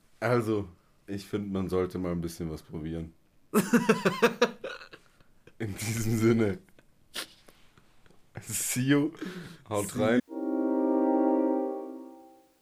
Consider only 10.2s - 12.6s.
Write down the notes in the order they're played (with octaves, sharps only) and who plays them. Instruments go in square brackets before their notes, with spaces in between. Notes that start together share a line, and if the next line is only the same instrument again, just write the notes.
[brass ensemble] C4 D#4 E4 G4 A#4 C#5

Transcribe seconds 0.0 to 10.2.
Also, ich finde, man sollte mal ein bisschen was probieren. In diesem Sinne. See you. Haut See rein.